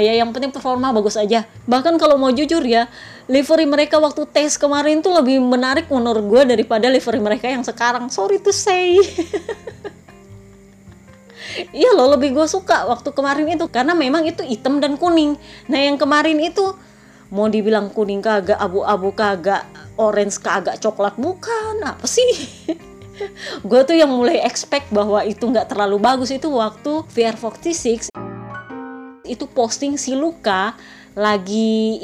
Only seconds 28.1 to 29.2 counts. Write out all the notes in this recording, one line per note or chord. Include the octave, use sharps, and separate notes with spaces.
A#1 G3 D#6
C#6 F#6
C4 A#4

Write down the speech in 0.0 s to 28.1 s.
ya yang penting performa bagus aja. Bahkan kalau mau jujur ya livery mereka waktu tes kemarin tuh lebih menarik menurut gue daripada livery mereka yang sekarang. Sorry to say. Iya loh lebih gue suka waktu kemarin itu. Karena memang itu hitam dan kuning. Nah yang kemarin itu mau dibilang kuning kagak abu-abu kagak orange kagak coklat bukan. Apa sih? gue tuh yang mulai expect bahwa itu nggak terlalu bagus. Itu waktu VR46